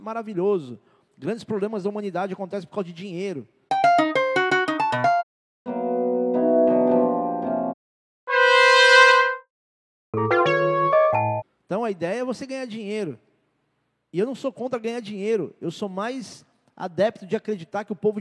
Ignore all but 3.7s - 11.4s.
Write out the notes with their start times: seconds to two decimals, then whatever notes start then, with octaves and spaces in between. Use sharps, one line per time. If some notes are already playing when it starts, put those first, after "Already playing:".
3.71 G5
3.84 F5
3.98 D#4
4.15 C5
4.36 F#4
4.51 F#4
4.68 D#4
4.80 A5
4.92 B2
5.04 F5
5.66 F#3 A#3 B3
6.34 B3 D#4 E4 F#4
6.67 B2 E3 F#3 D4
6.87 F3 A#3 G4
7.42 C3 A#3 C#4
8.29 B4 C5
10.14 A2 G#4 A4 A#5
10.31 F4 B4 G5
10.46 D#3 F4 C#5
10.93 D#5 D6
11.12 A2 F#5 G#5 A5